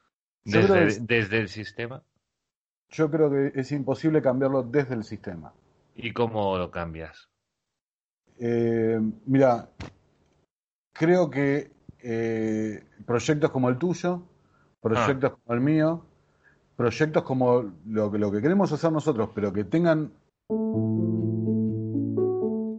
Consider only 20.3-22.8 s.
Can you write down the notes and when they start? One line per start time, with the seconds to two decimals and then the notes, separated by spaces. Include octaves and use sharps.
20.50 A3
20.73 A2
20.97 F3
21.21 A2
21.46 A3
21.69 A2
21.94 C#4
22.17 F#4
22.41 A3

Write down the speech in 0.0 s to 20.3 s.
Desde, el sistema. Yo creo que es imposible cambiarlo desde el sistema. ¿Y cómo lo cambias? Eh, mira, creo que eh, proyectos como el tuyo, proyectos ah. como el mío, proyectos como lo, lo, que queremos hacer nosotros, pero que tengan